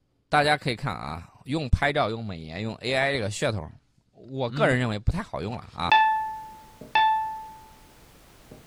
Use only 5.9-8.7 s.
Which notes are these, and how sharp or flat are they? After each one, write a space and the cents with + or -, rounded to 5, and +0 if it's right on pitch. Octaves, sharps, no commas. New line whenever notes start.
A5 -10
A5 -5